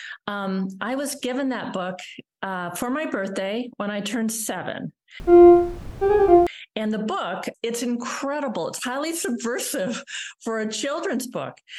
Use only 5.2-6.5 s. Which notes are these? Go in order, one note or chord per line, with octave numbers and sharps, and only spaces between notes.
F4
G4
G#4
G4
F4